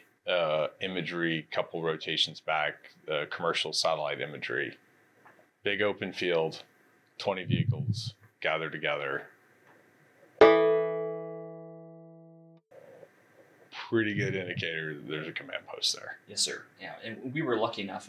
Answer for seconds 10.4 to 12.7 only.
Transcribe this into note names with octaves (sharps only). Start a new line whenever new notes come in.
E3 A4 B5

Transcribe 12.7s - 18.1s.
Pretty good indicator that there's a command post there. Yes, sir. Yeah, and we were lucky enough.